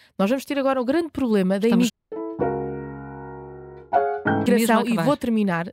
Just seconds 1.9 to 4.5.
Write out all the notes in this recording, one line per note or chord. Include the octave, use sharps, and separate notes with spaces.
E4 A4
C#2 F#4 A#4 F5
G#4 C#5 F5 F#5 G#5
G#2 C#3 E3 A3 G5 G6